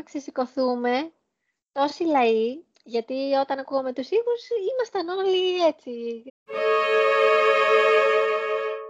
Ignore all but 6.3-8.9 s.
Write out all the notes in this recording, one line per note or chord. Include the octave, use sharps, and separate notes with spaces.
A4 C#5 D#5